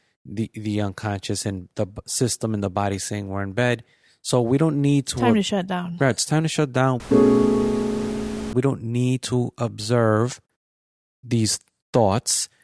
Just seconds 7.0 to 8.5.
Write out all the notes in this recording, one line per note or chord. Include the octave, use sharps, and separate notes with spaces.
B2 A3 C#4 G#4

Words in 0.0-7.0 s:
the the unconscious and the system and the body saying we're in bed. So we don't need to time to shut down. Right it's time to shut down.